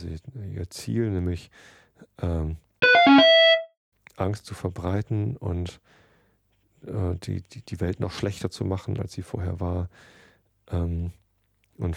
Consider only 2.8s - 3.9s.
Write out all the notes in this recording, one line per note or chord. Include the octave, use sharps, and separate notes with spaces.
B4
F5
C#4
E5